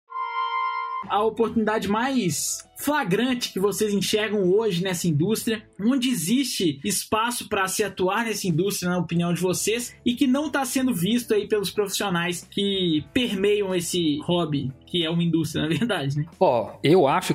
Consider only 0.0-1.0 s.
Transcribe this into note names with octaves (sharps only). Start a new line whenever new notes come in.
A#4 B5 C6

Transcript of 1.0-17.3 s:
a oportunidade mais flagrante que vocês enxergam hoje nessa indústria, onde existe espaço para se atuar nessa indústria, na opinião de vocês, e que não está sendo visto aí pelos profissionais que permeiam esse hobby, que é uma indústria, na verdade, né? Ó, eu acho